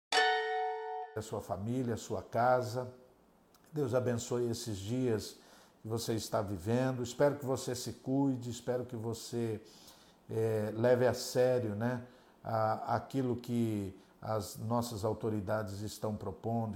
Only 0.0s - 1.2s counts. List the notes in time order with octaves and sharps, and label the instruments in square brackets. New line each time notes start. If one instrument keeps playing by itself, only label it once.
[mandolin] A4 F#5 A#5